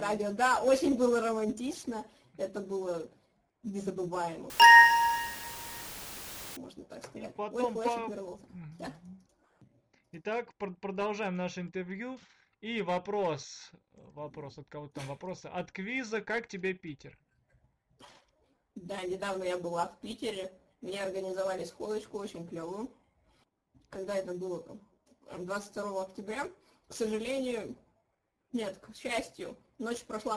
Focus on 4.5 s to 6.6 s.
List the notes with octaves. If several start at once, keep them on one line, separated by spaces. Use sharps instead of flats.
A#5 G#6 A#6